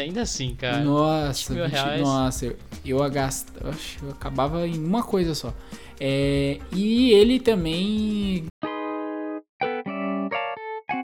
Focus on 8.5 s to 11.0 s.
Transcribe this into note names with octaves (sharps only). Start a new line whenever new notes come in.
D#4 G#4 B4 C6
B3 A4 B4 G5
G3 C#4 D5 E5
A#4 C#5 D5 F5 A5
A4
C4 F#4 F#5 G#5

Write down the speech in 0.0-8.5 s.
ainda assim, cara. Nossa, 20 mil 20 reais. nossa, eu, eu, oxe, eu acabava em uma coisa só. É, e ele também